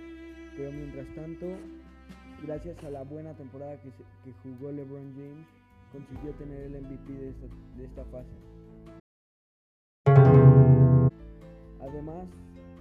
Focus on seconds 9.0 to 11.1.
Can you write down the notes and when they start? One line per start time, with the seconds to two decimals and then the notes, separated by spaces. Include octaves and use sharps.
10.06 C#3
10.16 C3
10.25 E2
10.34 C3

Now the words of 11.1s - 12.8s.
Además,